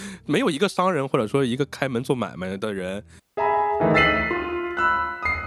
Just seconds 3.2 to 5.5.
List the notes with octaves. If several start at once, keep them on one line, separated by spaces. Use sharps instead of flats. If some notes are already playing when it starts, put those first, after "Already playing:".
G#4 E5 G#5 A#5 B5
D#3 E3 A3 D#4
E6 A6 B6 C7 D#7 F#7
F4
B5 E6 F#6
D#6 C7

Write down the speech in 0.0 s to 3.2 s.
没有一个商人或者说一个开门做买卖的人